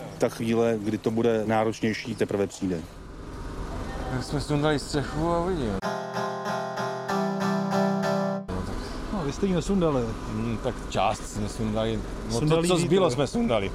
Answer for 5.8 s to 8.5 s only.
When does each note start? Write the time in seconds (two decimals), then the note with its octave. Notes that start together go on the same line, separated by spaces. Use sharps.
5.82 C3 F3 G#3
6.14 C3 F3 G#3
6.45 C3 F3 G#3
6.77 C3 F3 G#3
7.09 C3 E3 G3 B3 D4
7.40 C3 E3 G3 B3 D4
7.71 C3 E3 G3 B3 D4
8.03 C3 E3 G3 B3 D4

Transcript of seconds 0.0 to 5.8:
ta chvíle, kdy to bude náročnější, teprve přijde. Tak jsme sundali střechu a uvidíme.